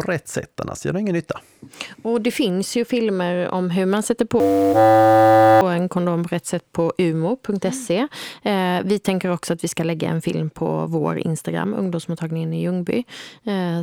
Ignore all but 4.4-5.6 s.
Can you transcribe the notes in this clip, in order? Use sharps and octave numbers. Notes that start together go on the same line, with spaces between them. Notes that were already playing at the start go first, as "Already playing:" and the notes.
Already playing: G2
A2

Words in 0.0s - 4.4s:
rätt sätt, annars gör det ingen nytta. Och det finns ju filmer om hur man sätter på